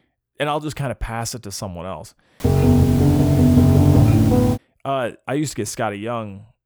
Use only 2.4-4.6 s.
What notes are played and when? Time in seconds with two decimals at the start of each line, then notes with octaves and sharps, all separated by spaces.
2.44 F#1
2.62 E2
2.81 F#1
3.00 D3
3.19 F#1
3.37 E2
3.56 F#1
3.75 D3
3.94 A1
4.12 A2
4.31 B3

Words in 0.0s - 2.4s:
and I'll just kind of pass it to someone else.